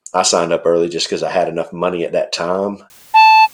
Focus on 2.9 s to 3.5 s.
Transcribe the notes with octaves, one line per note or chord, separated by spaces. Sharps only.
A5